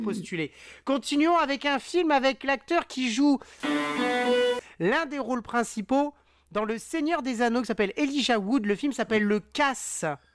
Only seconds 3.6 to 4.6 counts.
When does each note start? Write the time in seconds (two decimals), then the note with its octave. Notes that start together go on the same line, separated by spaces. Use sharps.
3.64 D3
3.97 B3
4.25 B4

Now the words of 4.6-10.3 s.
l'un des rôles principaux dans Le Seigneur des Anneaux, qui s'appelle Elijah Wood. Le film s'appelle Le Casse.